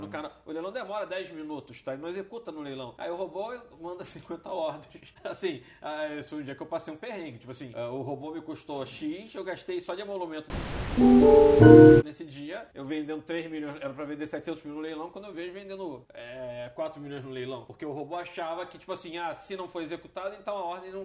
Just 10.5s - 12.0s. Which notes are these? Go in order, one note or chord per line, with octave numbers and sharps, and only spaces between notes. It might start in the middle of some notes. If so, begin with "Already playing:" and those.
B3 G4
D4 G#4 A4
A#2 C#3 D#4 F4 A#4 F#6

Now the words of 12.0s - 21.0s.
nesse dia, eu vendendo 3 milhões, era pra vender 700 mil no leilão, quando eu vejo vendendo é, 4 milhões no leilão. Porque o robô achava que, tipo assim, ah, se não foi executado, então a ordem não